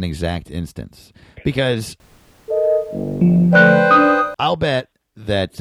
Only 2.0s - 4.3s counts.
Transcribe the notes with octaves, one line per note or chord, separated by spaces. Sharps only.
A4 A#4 D#5
G1
F3
D3 A3 B4 C5 D5 G5 F#6
D4 D#6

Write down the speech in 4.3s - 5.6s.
I'll bet that